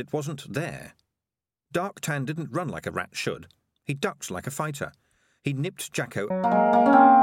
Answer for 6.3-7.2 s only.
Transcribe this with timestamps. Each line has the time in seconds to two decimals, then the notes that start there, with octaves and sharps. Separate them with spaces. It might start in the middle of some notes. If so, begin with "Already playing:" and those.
Already playing: F#3
6.44 A#3
6.51 G#3
6.73 A#3
6.86 C#4
6.93 C4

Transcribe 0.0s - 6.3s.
it wasn't there. Dark Tan didn't run like a rat should. He ducked like a fighter. He nipped Jacko